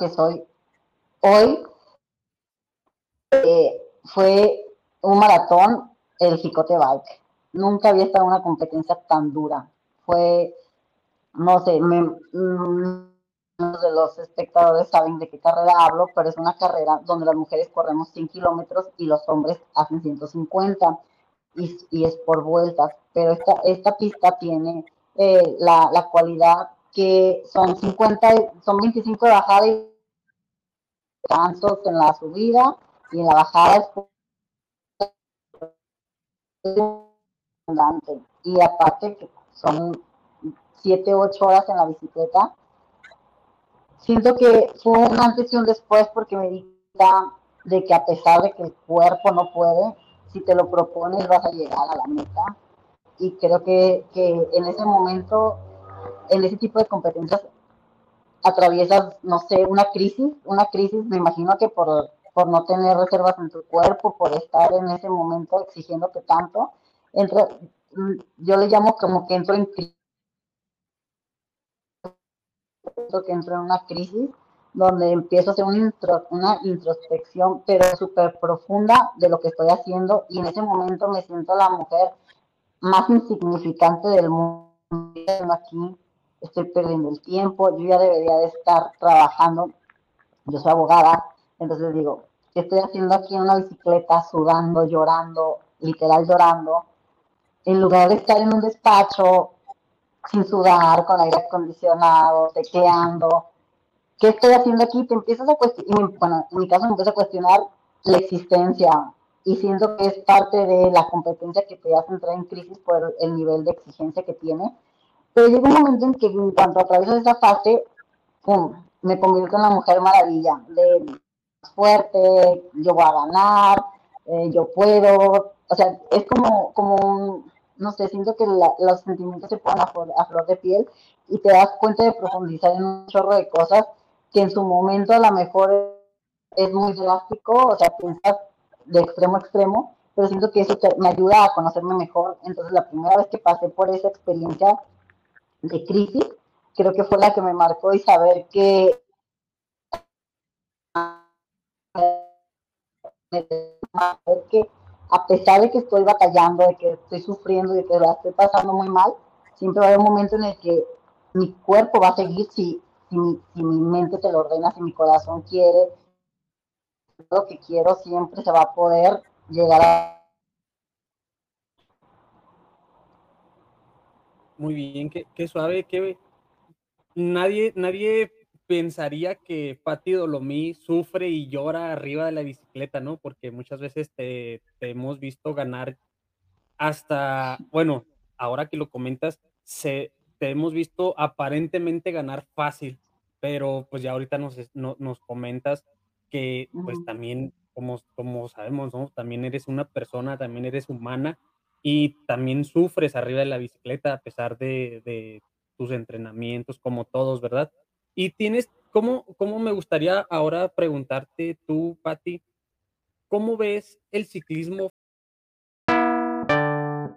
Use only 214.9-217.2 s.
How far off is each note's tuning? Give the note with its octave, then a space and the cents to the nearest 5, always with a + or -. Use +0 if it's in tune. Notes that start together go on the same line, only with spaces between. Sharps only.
B3 -45 E4 +0
D3 +0 D5 +0 G5 +0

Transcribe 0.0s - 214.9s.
que soy hoy, eh, fue un maratón, el Jicote Bike. Nunca había estado en una competencia tan dura. Fue, no sé, me, mm, de los espectadores saben de qué carrera hablo, pero es una carrera donde las mujeres corremos 100 kilómetros y los hombres hacen 150 y, es por vueltas, pero esta, esta pista tiene eh, la, la, cualidad que son 50, son 25 de bajada y cansos en la subida y en la bajada es y aparte que son 7, 8 horas en la bicicleta. Siento que fue un antes y un después porque me di cuenta de que a pesar de que el cuerpo no puede, si te lo propones vas a llegar a la meta. Y creo que, que en ese momento, en ese tipo de competencias, atraviesas, no sé, una crisis, una crisis, me imagino que por, por no tener reservas en tu cuerpo, por estar en ese momento exigiéndote tanto, entra, yo le llamo como que entro en que entro en una crisis donde empiezo a hacer una, introspección, pero súper profunda de lo que estoy haciendo y en ese momento me siento la mujer más insignificante del mundo. Aquí estoy perdiendo el tiempo, yo ya debería de estar trabajando, yo soy abogada, entonces digo, ¿qué estoy haciendo aquí en una bicicleta, sudando, llorando, literal llorando? En lugar de estar en un despacho sin sudar, con aire acondicionado, tecleando, ¿qué estoy haciendo aquí? Te empiezas a cuestionar, en mi caso me empiezo a cuestionar la existencia y siento que es parte de la competencia que te hace entrar en crisis por el nivel de exigencia que tiene. Pero llega un momento en que en cuanto atravieso esa fase, pum, me convierto en la mujer maravilla, de fuerte, yo voy a ganar, eh, yo puedo, o sea, es como, como un, no sé, siento que los sentimientos se ponen a flor, de piel y te das cuenta de profundizar en un chorro de cosas que en su momento a lo mejor es muy drástico, o sea, piensas de extremo a extremo, pero siento que eso me ayuda a conocerme mejor. Entonces, la primera vez que pasé por esa experiencia de crisis, creo que fue la que me marcó y saber que que a pesar de que estoy batallando, de que estoy sufriendo, de que la estoy pasando muy mal, siempre va a haber un momento en el que mi cuerpo va a seguir si, si, mi, si mi mente te lo ordena, si mi corazón quiere, lo que quiero siempre se va a poder llegar a... Muy bien, qué, qué suave, que nadie, nadie pensaría que Patti Dolomí sufre y llora arriba de la bicicleta, ¿no? Porque muchas veces te, hemos visto ganar hasta, bueno, ahora que lo comentas, se, te hemos visto aparentemente ganar fácil, pero pues ya ahorita nos, nos comentas que pues también, como, como sabemos, ¿no? También eres una persona, también eres humana y también sufres arriba de la bicicleta a pesar de, de tus entrenamientos, como todos, ¿verdad? Y tienes, ¿cómo, cómo me gustaría ahora preguntarte tú, Patti, ¿cómo ves el ciclismo